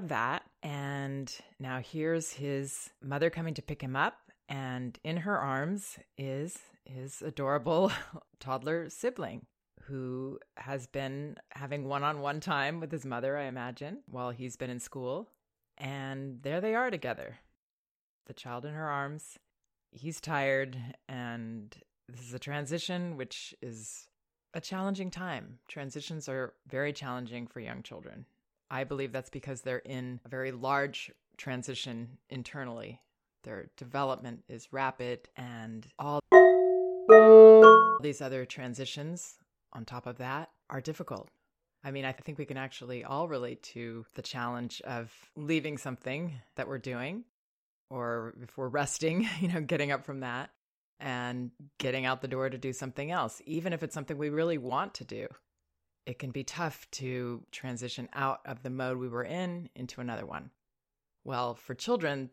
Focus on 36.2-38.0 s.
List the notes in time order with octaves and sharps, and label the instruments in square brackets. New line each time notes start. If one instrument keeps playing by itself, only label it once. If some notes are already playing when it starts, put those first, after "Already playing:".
[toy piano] F#4 E5 F5
[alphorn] A3 [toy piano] A4 E5
[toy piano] B4 C#6